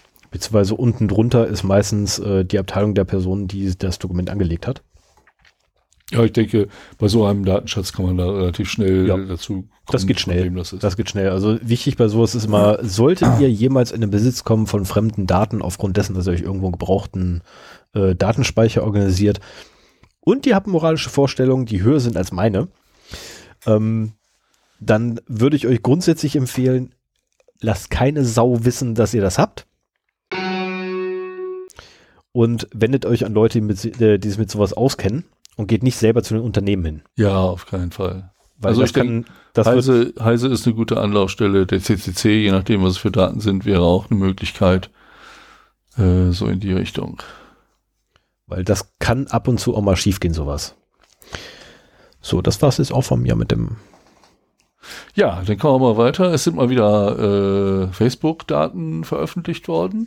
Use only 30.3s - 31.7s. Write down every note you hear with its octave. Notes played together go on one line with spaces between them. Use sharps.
F#4 A#5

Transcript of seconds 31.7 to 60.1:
und wendet euch an Leute, die, mit, äh, die sich mit sowas auskennen und geht nicht selber zu den Unternehmen hin. ja, auf keinen Fall. Weil Also ich kann, wird, Heise, Heise ist eine gute Anlaufstelle. Der CCC, je nachdem, was es für Daten sind, wäre auch eine Möglichkeit, äh, so in die Richtung. Weil das kann ab und zu auch mal schief gehen, sowas. So, das war's jetzt auch von mir mit dem. Ja, dann kommen wir mal weiter. Es sind mal wieder äh, Facebook-Daten veröffentlicht worden.